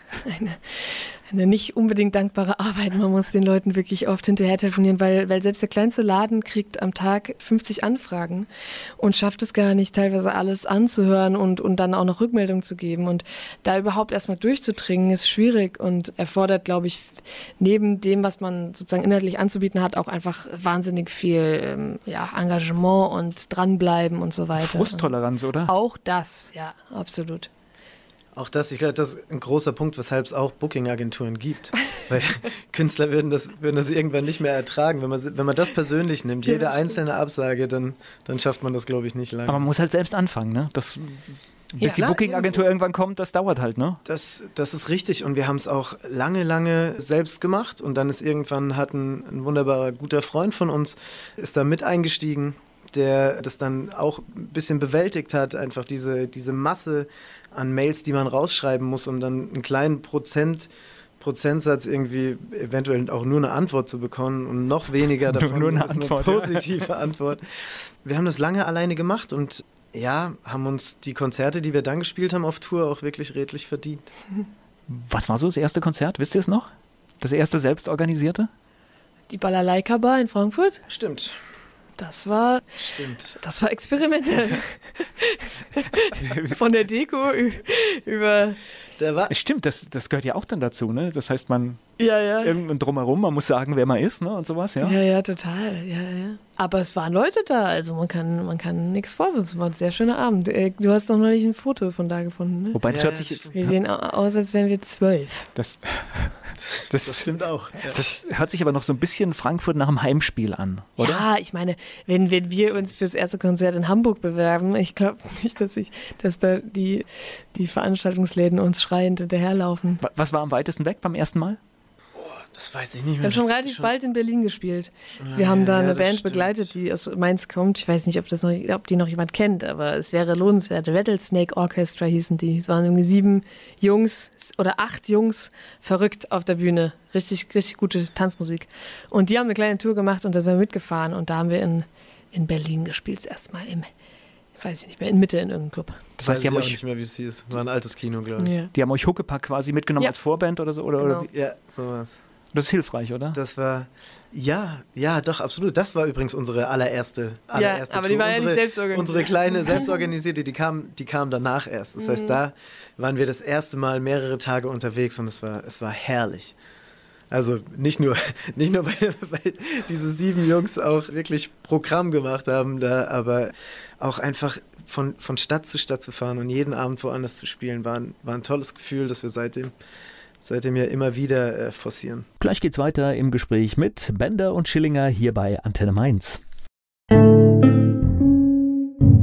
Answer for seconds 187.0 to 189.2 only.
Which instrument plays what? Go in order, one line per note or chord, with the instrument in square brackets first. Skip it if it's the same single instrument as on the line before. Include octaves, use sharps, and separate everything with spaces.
[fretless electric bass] A2 D3 [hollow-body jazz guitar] A3
[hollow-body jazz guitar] C4
[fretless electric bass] F1
C#4
F#2 A2 C#3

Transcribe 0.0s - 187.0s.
eine, eine nicht unbedingt dankbare Arbeit. Man muss den Leuten wirklich oft hinterher telefonieren, weil, weil selbst der kleinste Laden kriegt am Tag 50 Anfragen und schafft es gar nicht, teilweise alles anzuhören und, und dann auch noch Rückmeldung zu geben. Und da überhaupt erstmal durchzudringen, ist schwierig und erfordert, glaube ich, neben dem, was man sozusagen inhaltlich anzubieten hat, auch einfach wahnsinnig viel ähm, ja, Engagement und dranbleiben und so weiter. Frusttoleranz, oder? Auch das, ja, absolut. Auch das, ich glaube, das ist ein großer Punkt, weshalb es auch Booking-Agenturen gibt. Weil Künstler würden das, würden das irgendwann nicht mehr ertragen. Wenn man, wenn man das persönlich nimmt, jede einzelne Absage, dann, dann schafft man das, glaube ich, nicht lange. Aber man muss halt selbst anfangen, ne? Das, bis ja, die Booking-Agentur irgendwann kommt, das dauert halt, ne? Das, das ist richtig und wir haben es auch lange, lange selbst gemacht und dann ist irgendwann hat ein, ein wunderbarer, guter Freund von uns, ist da mit eingestiegen der das dann auch ein bisschen bewältigt hat, einfach diese, diese Masse an Mails, die man rausschreiben muss, um dann einen kleinen Prozent, Prozentsatz irgendwie eventuell auch nur eine Antwort zu bekommen und noch weniger davon nur eine, Antwort, eine positive ja. Antwort. Wir haben das lange alleine gemacht und ja, haben uns die Konzerte, die wir dann gespielt haben auf Tour, auch wirklich redlich verdient. Was war so das erste Konzert? Wisst ihr es noch? Das erste selbstorganisierte? Die Balalaika Bar in Frankfurt? Stimmt. Das war. Stimmt. Das war experimentell. Von der Deko über. Der war Stimmt, das, das gehört ja auch dann dazu, ne? Das heißt, man. Ja, ja. Irgendwann drumherum, man muss sagen, wer man ist, ne? Und sowas, ja. Ja, ja, total. Ja, ja. Aber es waren Leute da, also man kann, man kann nichts vorwürfen. Es war ein sehr schöner Abend. Äh, du hast doch noch nicht ein Foto von da gefunden, ne? Wobei, das ja, hört sich. Wir sehen aus, als wären wir zwölf. Das. Das, das, stimmt auch. Das hört sich aber noch so ein bisschen Frankfurt nach einem Heimspiel an, oder? Ja, ich meine, wenn, wenn wir uns fürs erste Konzert in Hamburg bewerben, ich glaube nicht, dass ich, dass da die, die Veranstaltungsläden uns schreiend hinterherlaufen. Was war am weitesten weg beim ersten Mal? Das weiß ich nicht mehr. Wir haben schon relativ ist bald in Berlin gespielt. Wir haben da Ja, eine Band stimmt. begleitet, die aus Mainz kommt. Ich weiß nicht, ob, das noch, ob die noch jemand kennt, aber es wäre lohnenswert. Rattlesnake Orchestra hießen die. Es waren irgendwie sieben Jungs oder acht Jungs verrückt auf der Bühne. Richtig, richtig gute Tanzmusik. Und die haben eine kleine Tour gemacht und da sind wir mitgefahren. Und da haben wir in, in Berlin gespielt. Erstmal im, weiß ich nicht mehr, in Mitte in irgendeinem Club. Das heißt, die Weiß haben, ich auch nicht euch, mehr, wie es hieß. War ein altes Kino, glaube ich. Ja. die haben euch Huckepack quasi mitgenommen Ja. als Vorband oder so? Oder, Genau. oder wie? Ja, sowas. Das ist hilfreich, oder? Das war, ja, ja, doch, absolut. Das war übrigens unsere allererste, allererste aber die Tour. war ja nicht unsere, selbst organisiert. Unsere kleine selbstorganisierte, die kam, die kam danach erst. Das Mhm. heißt, da waren wir das erste Mal mehrere Tage unterwegs und es war, es war herrlich. Also nicht nur, nicht nur weil, weil diese sieben Jungs auch wirklich Programm gemacht haben da, aber auch einfach von, von Stadt zu Stadt zu fahren und jeden Abend woanders zu spielen, war ein, war ein tolles Gefühl, das wir seitdem, seitdem ja immer wieder äh, forcieren. Gleich geht's weiter im Gespräch mit Bender und Schillinger hier bei Antenne Mainz.